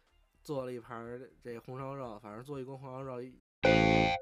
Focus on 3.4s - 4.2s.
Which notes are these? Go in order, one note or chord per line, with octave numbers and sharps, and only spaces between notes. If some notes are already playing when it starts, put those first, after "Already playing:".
A1 C5 F5 G5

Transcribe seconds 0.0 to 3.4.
做了一盘这红烧肉，反正做一锅红烧肉，